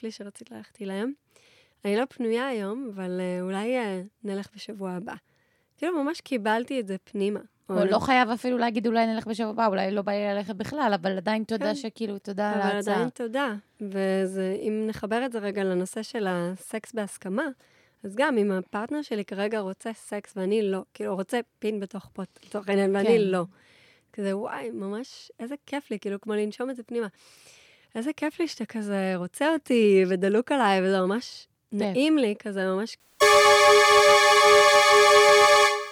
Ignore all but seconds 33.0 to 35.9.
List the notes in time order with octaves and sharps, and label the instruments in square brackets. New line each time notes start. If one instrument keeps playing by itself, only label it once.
[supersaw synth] G#4 D5 C#6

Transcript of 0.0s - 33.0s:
לי שרצית ללכת לים. אני לא פנויה היום, אבל uh, אולי uh, נלך בשבוע הבא. כאילו, ממש קיבלתי את זה פנימה. או לא חייב אפילו להגיד, אולי נלך בשבוע הבא, אולי לא בא לי ללכת בכלל, אבל עדיין תודה כן. שכאילו, תודה על אבל ההצעה. עדיין תודה. ואם נחבר את זה רגע לנושא של הסקס בהסכמה, אז גם אם הפרטנר שלי כרגע רוצה סקס ואני לא, כאילו, רוצה פין בתוך פוט, לצורך העניין, ואני כן. לא. כזה, וואי, ממש, איזה כיף לי, כאילו, כמו לנשום את זה פנימה. איזה כיף לי שאתה כזה רוצה אותי ודלוק עליי, וזה ממש נעים לי, כזה ממש